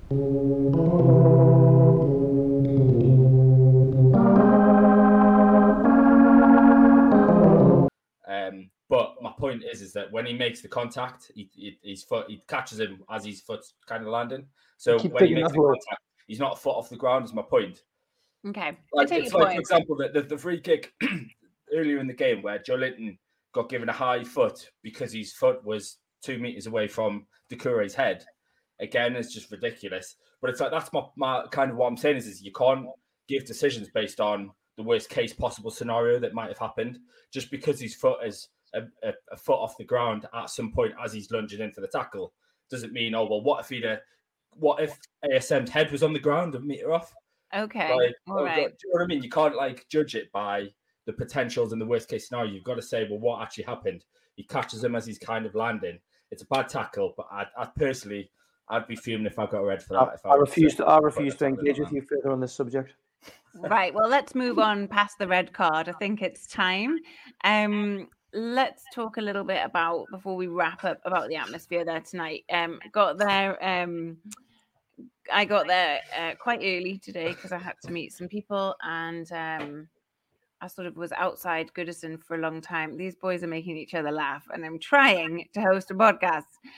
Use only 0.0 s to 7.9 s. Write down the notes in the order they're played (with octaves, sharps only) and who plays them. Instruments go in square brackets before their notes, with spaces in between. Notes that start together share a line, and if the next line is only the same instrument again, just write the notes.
[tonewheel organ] C#3
E3
F3
C3 E3
C#3
C#3
C3
A#2
C3
C3
G3 A#3
G#3 C4
A#3 C#4
G#3 C4
F3 G#3
E3 G3
C#3 F3